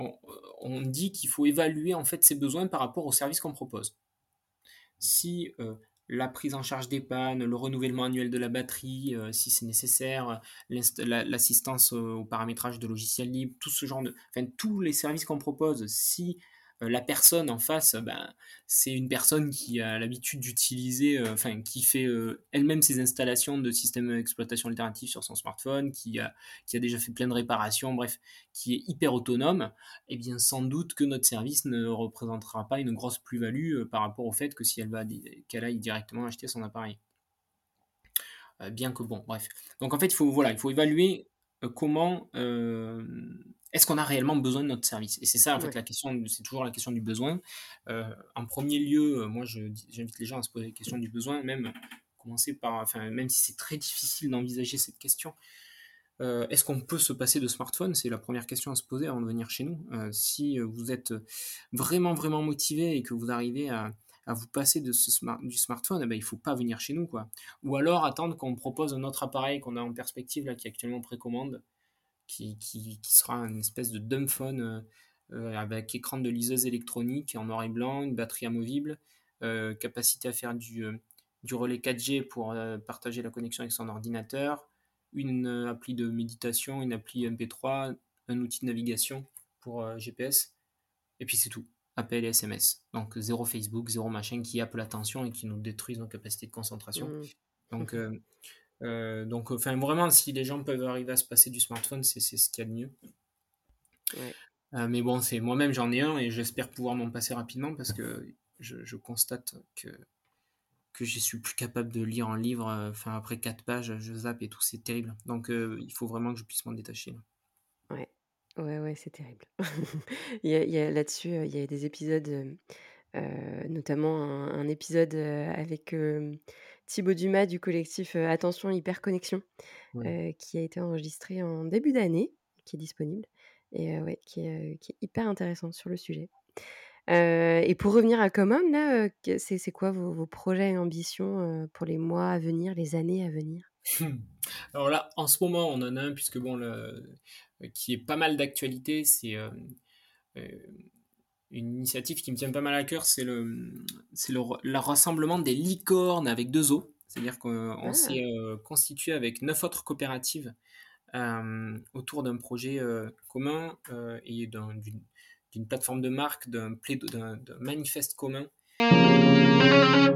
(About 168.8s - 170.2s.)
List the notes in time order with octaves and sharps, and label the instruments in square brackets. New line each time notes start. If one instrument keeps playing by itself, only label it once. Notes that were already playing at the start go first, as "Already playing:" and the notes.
Already playing: [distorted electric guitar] A#3
[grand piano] C#3 F3
C3
C#3
C#3
C#3
[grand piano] C#3 [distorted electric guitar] C4
[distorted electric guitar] C#4
C4
C#4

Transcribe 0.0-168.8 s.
on, dit qu'il faut évaluer en fait ses besoins par rapport au service qu'on propose. Si la prise en charge des pannes, le renouvellement annuel de la batterie euh, si c'est nécessaire, l'assistance au paramétrage de logiciels libres, tout ce genre de, enfin tous les services qu'on propose, si la personne en face, ben, c'est une personne qui a l'habitude d'utiliser, euh, enfin, qui fait euh, elle-même ses installations de systèmes d'exploitation alternatifs sur son smartphone, qui a, qui a déjà fait plein de réparations, bref, qui est hyper autonome, et eh bien, sans doute que notre service ne représentera pas une grosse plus-value par rapport au fait que si elle va, qu'elle aille directement acheter son appareil. bien que bon, bref. Donc en fait, il faut, voilà, il faut évaluer comment est-ce qu'on a réellement besoin de notre service? Et c'est ça, en fait, la question, c'est toujours la question du besoin. Euh, en premier lieu, euh, moi, j'invite les gens à se poser la question du besoin, même commencer par, enfin, même si c'est très difficile d'envisager cette question, est-ce qu'on peut se passer de smartphone? C'est la première question à se poser avant de venir chez nous. si vous êtes vraiment vraiment motivé et que vous arrivez à, à vous passer de ce du smartphone, eh ben, il faut pas venir chez nous, quoi. Ou alors attendre qu'on propose un autre appareil qu'on a en perspective, là, qui est actuellement précommande, qui, qui, qui sera une espèce de dumbphone euh, euh, avec écran de liseuse électronique en noir et blanc, une batterie amovible, euh, capacité à faire du, du relais 4G pour partager la connexion avec son ordinateur, une appli de méditation, une appli MP3, un outil de navigation pour GPS, et puis c'est tout appel et SMS. Donc zéro Facebook, zéro machin qui appelle l'attention et qui nous détruisent nos capacités de concentration. Mmh. Donc, euh, euh, donc, enfin, vraiment, si les gens peuvent arriver à se passer du smartphone, c'est ce qu'il y a de mieux. Euh, mais bon, c'est moi-même j'en ai un et j'espère pouvoir m'en passer rapidement parce que je, je constate que que je suis plus capable de lire un livre. Enfin, après quatre pages, je zappe et tout, c'est terrible. Donc, il faut vraiment que je puisse m'en détacher. Ouais. Ouais, ouais, c'est terrible. Il y a il y a là-dessus, il y a des épisodes, notamment un épisode, avec, hem, Thibaut Dumas du collectif, Attention Hyperconnexion, Connexion, qui a été enregistré en début d'année, qui est disponible et ouais, qui est, qui est hyper intéressant sur le sujet. et pour revenir à Common là, c'est c'est quoi vos vos projets et ambitions, pour les mois à venir, les années à venir? Alors là, en ce moment, on en a un puisque bon, le, qui est pas mal d'actualité, c'est euh, euh, une initiative qui me tient pas mal à cœur, c'est le, c'est le, rassemblement des licornes avec deux os. C'est-à-dire qu'on ah. s'est euh, constitué avec neuf autres coopératives autour d'un projet commun et d'une plateforme de marque, d'un manifeste commun.